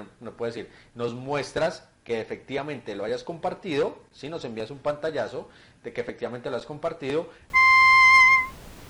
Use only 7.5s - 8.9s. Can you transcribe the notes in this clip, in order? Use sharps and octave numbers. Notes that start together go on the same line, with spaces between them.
C6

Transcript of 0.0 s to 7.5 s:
no puedes decir, nos muestras que efectivamente lo hayas compartido, ¿sí? Nos envías un pantallazo de que efectivamente lo has compartido